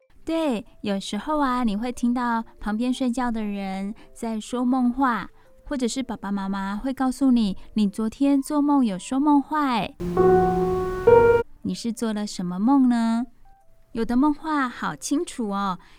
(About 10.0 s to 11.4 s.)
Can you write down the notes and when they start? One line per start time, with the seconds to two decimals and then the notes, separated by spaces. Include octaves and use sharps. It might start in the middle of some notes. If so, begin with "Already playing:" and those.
Already playing: F3
10.17 F#4
11.07 A#4